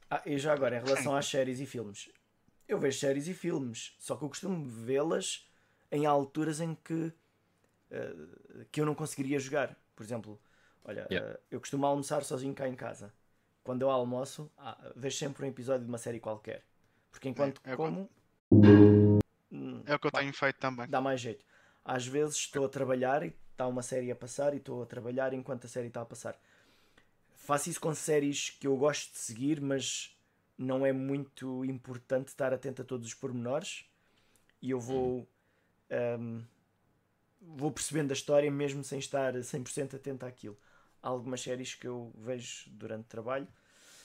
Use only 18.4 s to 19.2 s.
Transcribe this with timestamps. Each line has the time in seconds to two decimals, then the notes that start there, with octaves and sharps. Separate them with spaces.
18.52 G#2
18.67 D#4 G#4